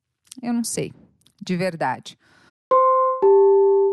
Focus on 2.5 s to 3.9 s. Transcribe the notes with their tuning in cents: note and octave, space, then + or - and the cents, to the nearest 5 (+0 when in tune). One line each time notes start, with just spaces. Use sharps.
C5 -15 C6 +0
G4 +10 A5 +5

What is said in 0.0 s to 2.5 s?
Eu não sei, de verdade.